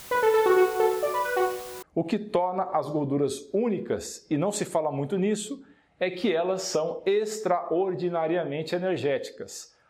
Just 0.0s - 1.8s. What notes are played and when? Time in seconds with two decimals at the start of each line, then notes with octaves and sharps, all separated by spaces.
0.11 B4
0.23 A4
0.34 A4
0.46 F#4
0.57 F#4
0.80 A4
1.03 D5
1.14 B4
1.25 B4
1.36 F#4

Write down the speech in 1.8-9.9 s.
O que torna as gorduras únicas, e não se fala muito nisso, é que elas são extraordinariamente energéticas.